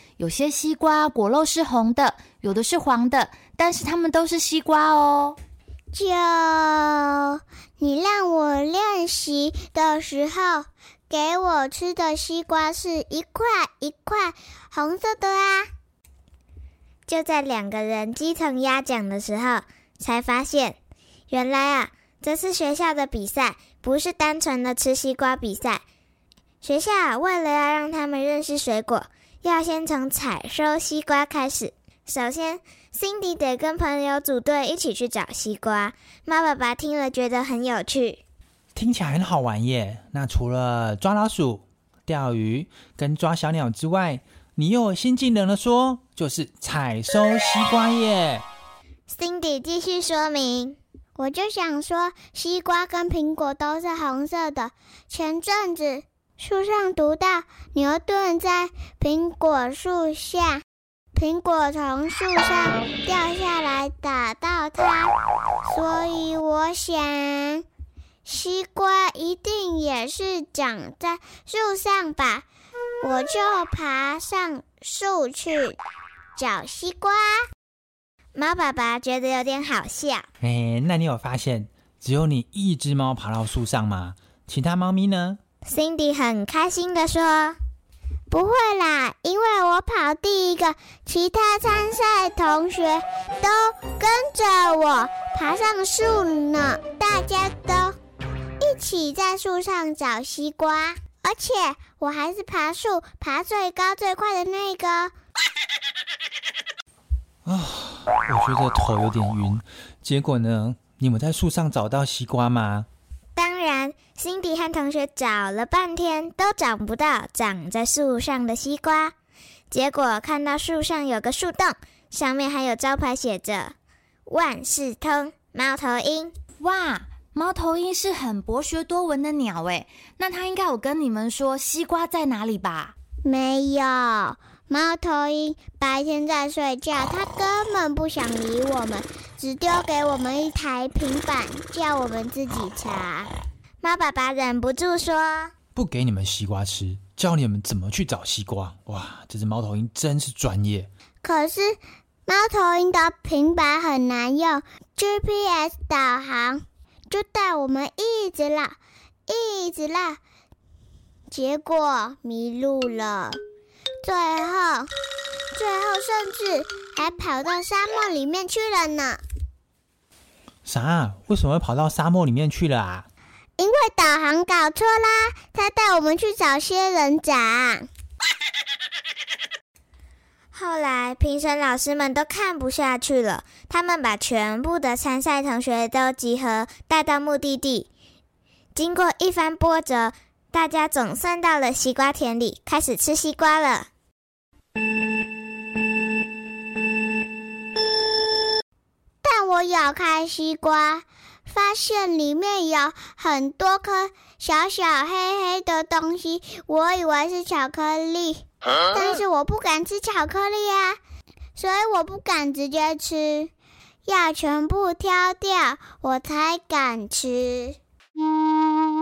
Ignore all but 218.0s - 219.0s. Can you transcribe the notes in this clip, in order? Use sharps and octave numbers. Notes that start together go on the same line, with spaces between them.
D#4